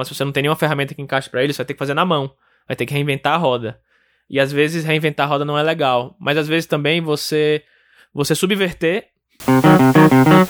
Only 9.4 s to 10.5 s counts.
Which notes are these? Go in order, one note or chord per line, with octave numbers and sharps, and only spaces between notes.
C3
D#3 F#3
C3
D#3 F#3
C3
D#3 F#3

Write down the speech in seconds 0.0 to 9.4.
se você não tem nenhuma ferramenta que encaixe para ele, você vai ter que fazer na mão. Vai ter que reinventar a roda. E às vezes reinventar a roda não é legal, mas às vezes também você você subverter